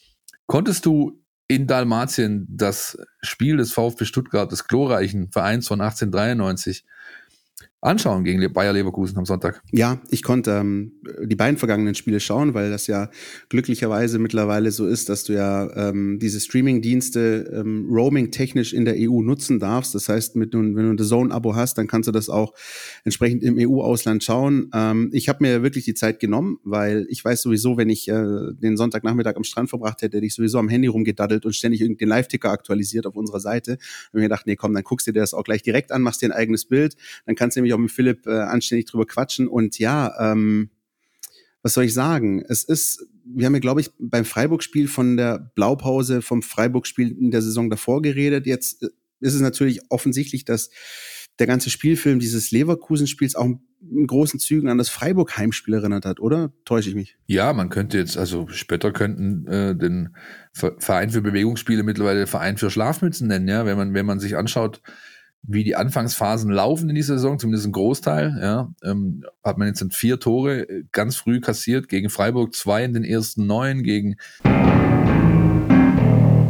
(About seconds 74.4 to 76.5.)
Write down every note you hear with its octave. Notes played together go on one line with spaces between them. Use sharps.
D1 C2 B2
B1 F#2 A#2 D#3
A1 E2 G#2 D#3
D2 F#3 C4
D#1